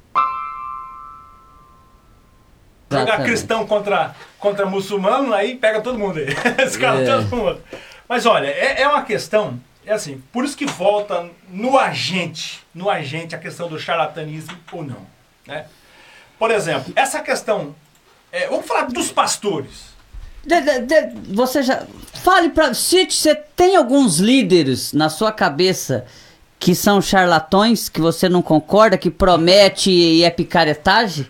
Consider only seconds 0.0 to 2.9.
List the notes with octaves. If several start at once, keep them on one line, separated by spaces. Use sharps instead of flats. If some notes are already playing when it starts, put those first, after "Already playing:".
C6 D6 E6